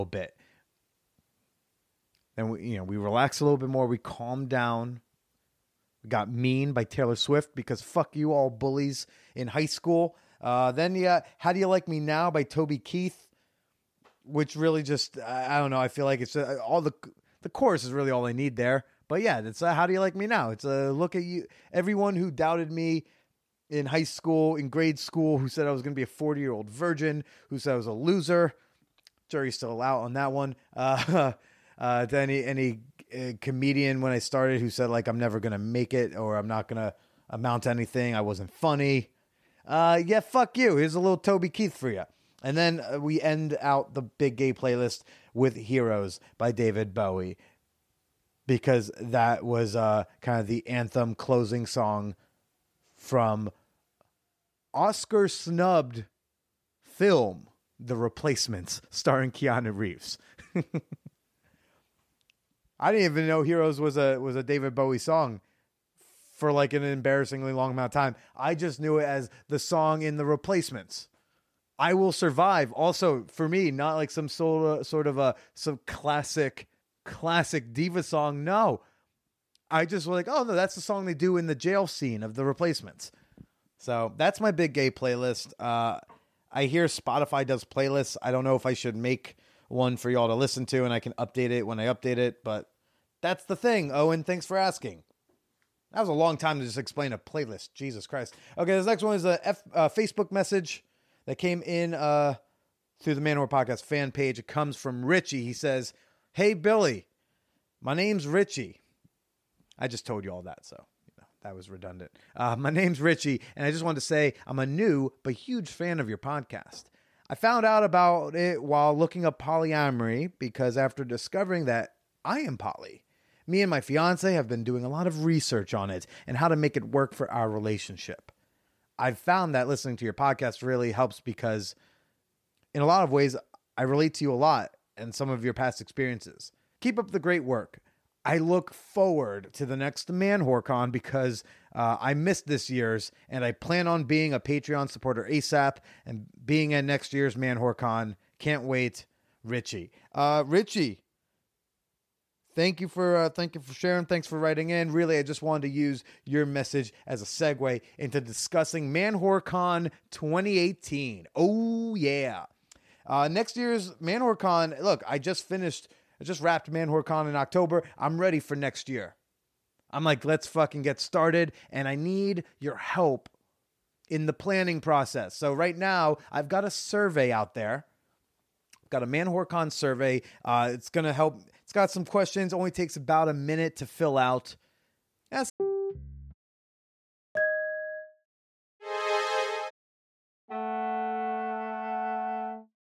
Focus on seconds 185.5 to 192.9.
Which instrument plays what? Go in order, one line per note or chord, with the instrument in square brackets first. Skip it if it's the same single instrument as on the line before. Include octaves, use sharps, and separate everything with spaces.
[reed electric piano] G4
C#2
[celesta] D#5 G#6
[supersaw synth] G#4 A4 C5 D#5 G#5
[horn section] A3 F#5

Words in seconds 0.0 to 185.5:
bit. Then we, you know, we relax a little bit more. We calm down. We got Mean by Taylor Swift because fuck you all bullies in high school. Uh, then yeah, How Do You Like Me Now by Toby Keith, which really just I don't know. I feel like it's uh, all the the chorus is really all I need there. But yeah, it's uh, How Do You Like Me Now? It's a look at you, everyone who doubted me in high school, in grade school, who said I was going to be a 40 year old virgin, who said I was a loser. Jury's still out on that one. Uh, uh, to any any uh, comedian when I started who said like I'm never gonna make it or I'm not gonna amount to anything. I wasn't funny. Uh, yeah, fuck you. Here's a little Toby Keith for you. And then uh, we end out the big gay playlist with Heroes by David Bowie because that was uh, kind of the anthem closing song from Oscar snubbed film The Replacements starring Keanu Reeves. I didn't even know Heroes was a was a David Bowie song for like an embarrassingly long amount of time. I just knew it as the song in the replacements. I will survive. Also, for me, not like some sort of sort of a some classic classic diva song. No, I just was like, oh no, that's the song they do in the jail scene of the replacements. So that's my big gay playlist. Uh, I hear Spotify does playlists. I don't know if I should make one for y'all to listen to, and I can update it when I update it. But that's the thing. Owen, thanks for asking. That was a long time to just explain a playlist. Jesus Christ. Okay, this next one is a F, uh, Facebook message that came in uh, through the Man Whore Podcast fan page. It comes from Richie. He says, Hey, Billy, my name's Richie. I just told you all that, so you know, that was redundant. Uh, my name's Richie, and I just wanted to say I'm a new but huge fan of your podcast. I found out about it while looking up polyamory because after discovering that I am poly, me and my fiance have been doing a lot of research on it and how to make it work for our relationship. I've found that listening to your podcast really helps because, in a lot of ways, I relate to you a lot and some of your past experiences. Keep up the great work. I look forward to the next Man Con because uh, I missed this year's and I plan on being a Patreon supporter ASAP and being at next year's Man Con. Can't wait, Richie. Uh, Richie, Thank you for uh, thank you for sharing. Thanks for writing in. Really, I just wanted to use your message as a segue into discussing ManwhoreCon 2018. Oh yeah, uh, next year's ManwhoreCon. Look, I just finished. I just wrapped ManwhoreCon in October. I'm ready for next year. I'm like, let's fucking get started, and I need your help in the planning process. So right now, I've got a survey out there. got a ManwhoreCon survey. Uh, it's gonna help it's got some questions, only takes about a minute to fill out. Ask